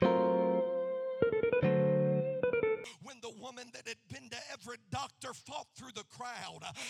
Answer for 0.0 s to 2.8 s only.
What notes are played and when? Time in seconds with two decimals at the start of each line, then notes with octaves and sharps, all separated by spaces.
0.02 F#3 A3 C4 F4 A#4 C5
1.22 A#4
1.32 A4
1.43 A#4
1.53 B4
1.63 D3 F#3 A3 C5
2.43 B4
2.53 A#4
2.63 A4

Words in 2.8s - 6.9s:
when the woman that had been to every doctor fought through the crowd uh,